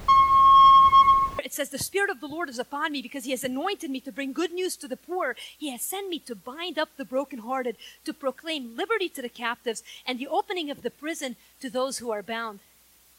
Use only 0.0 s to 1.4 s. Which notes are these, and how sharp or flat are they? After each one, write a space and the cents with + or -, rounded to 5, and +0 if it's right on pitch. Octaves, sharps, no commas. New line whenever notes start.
C#6 -40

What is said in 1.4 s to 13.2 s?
it says, The Spirit of the Lord is upon me because He has anointed me to bring good news to the poor. He has sent me to bind up the brokenhearted, to proclaim liberty to the captives, and the opening of the prison to those who are bound.